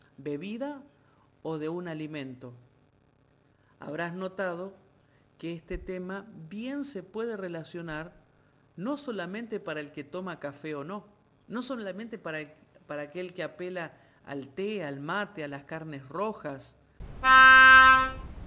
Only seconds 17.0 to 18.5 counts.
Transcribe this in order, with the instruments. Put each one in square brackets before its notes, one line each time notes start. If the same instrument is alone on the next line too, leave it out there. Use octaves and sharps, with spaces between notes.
[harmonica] C4